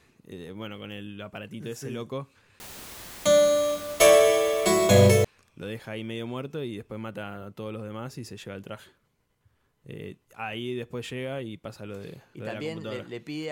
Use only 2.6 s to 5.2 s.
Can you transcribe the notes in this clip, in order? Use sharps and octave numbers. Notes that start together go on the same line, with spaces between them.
D4
E4 A4 C#5 D5 E5 G5
E4 F#4
G2 B2 G#5
A4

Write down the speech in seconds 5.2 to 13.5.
lo deja ahí medio muerto y después mata a todos los demás y se lleva el traje. Eh, ahí después llega y pasa lo de, Y lo de la también le, pide